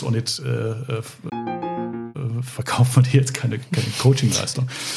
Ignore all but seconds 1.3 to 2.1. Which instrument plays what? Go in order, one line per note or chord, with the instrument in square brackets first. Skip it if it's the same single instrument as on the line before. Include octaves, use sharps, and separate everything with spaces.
[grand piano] A#2 G#5
F3 G5
F3 G#5
A#2
A#2